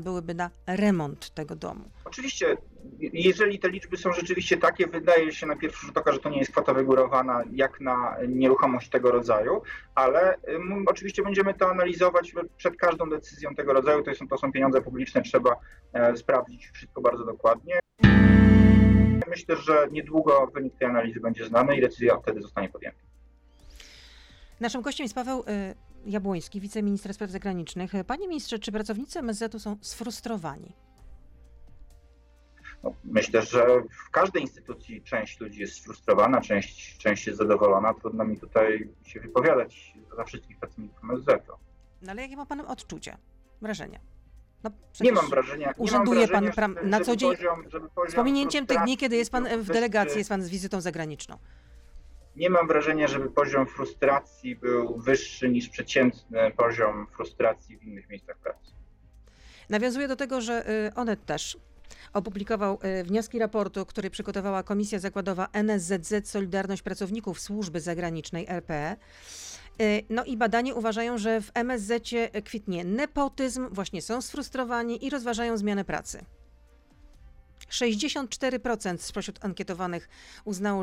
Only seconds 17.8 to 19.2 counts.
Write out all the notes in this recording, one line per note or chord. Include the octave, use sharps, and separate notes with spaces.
C2 G2 A3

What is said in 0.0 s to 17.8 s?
byłyby na remont tego domu. Oczywiście, jeżeli te liczby są rzeczywiście takie, wydaje się na pierwszy rzut oka, że to nie jest kwota wygórowana jak na nieruchomość tego rodzaju, ale ym, oczywiście będziemy to analizować przed każdą decyzją tego rodzaju. To są, to są pieniądze publiczne, trzeba e, sprawdzić wszystko bardzo dokładnie.